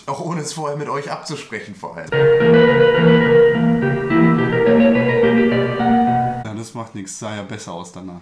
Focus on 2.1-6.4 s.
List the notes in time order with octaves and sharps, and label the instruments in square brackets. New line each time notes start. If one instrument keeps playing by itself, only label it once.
[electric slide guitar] C#3 A#4
E3 A#3 A#4
B4
C#3 A#4
B4
E3 A#3 A#4
B4
C#3 A#4
E3 A#3
C#3 G4
E3 A#3 E4
B2 G4
A#4
A#3 C#5
C#5
B2 B4
A#4
A#3 G4
G4
B2 D5
A#3 F#5
B2